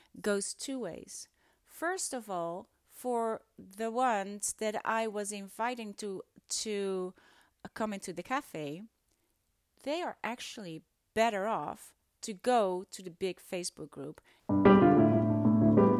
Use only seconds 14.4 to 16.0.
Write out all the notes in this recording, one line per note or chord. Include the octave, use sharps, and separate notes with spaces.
G2
G3 G4
D3 F4
A2 E4
A2
D4
A2
D2 E4
G3 B3 G4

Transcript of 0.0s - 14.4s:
goes two ways. First of all, for the ones that I was inviting to to uh, come into the cafe, they are actually better off to go to the big Facebook group